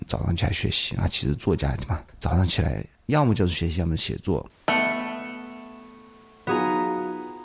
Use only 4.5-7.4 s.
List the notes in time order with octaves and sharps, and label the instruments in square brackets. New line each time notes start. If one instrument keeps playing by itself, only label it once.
[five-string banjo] A3 [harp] B3 C#7
[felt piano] F#3 D#4 F4 [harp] B3 G#4 A#5